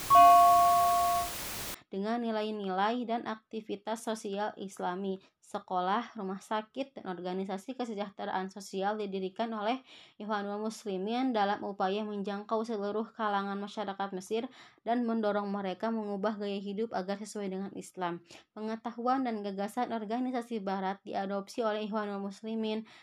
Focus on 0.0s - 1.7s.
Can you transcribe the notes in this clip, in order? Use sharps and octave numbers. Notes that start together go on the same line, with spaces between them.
F5 C#6